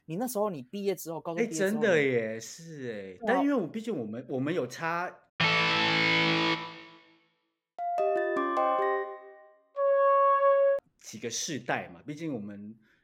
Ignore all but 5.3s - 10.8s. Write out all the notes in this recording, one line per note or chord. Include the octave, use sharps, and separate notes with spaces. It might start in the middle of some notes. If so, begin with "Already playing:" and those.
E3 A4
F5
G4 D#5
F4 A6
C#4 C6 D6
C5 D#5 G5 C6
G4 A#6
C#5